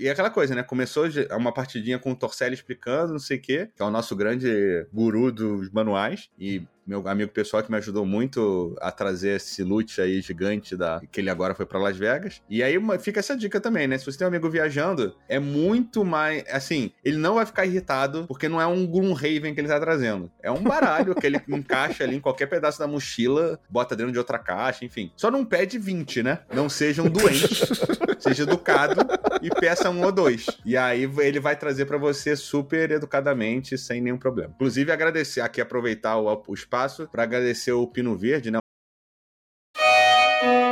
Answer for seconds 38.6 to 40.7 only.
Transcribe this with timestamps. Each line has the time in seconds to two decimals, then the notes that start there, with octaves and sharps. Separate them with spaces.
39.78 D#5 F#5
40.41 B3